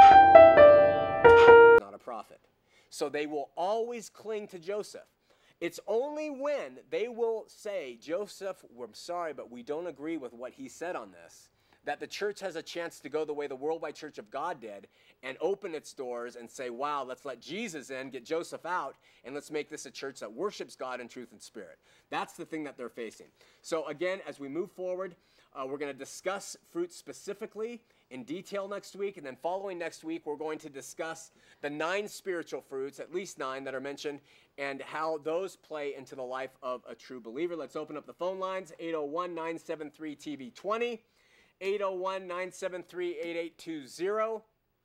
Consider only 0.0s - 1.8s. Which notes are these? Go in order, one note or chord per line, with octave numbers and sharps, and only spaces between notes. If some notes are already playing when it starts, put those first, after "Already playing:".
Already playing: G5
G5
E5
D5
A#4
A#4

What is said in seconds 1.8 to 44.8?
not a prophet. So they will always cling to Joseph. It's only when they will say, Joseph, we're sorry, but we don't agree with what he said on this, that the church has a chance to go the way the Worldwide Church of God did and open its doors and say, wow, let's let Jesus in, get Joseph out, and let's make this a church that worships God in truth and spirit. That's the thing that they're facing. So, again, as we move forward, uh, we're going to discuss fruit specifically in detail next week. And then following next week, we're going to discuss the nine spiritual fruits, at least nine that are mentioned, and how those play into the life of a true believer. Let's open up the phone lines 801 973 TV20. 801 973 8820.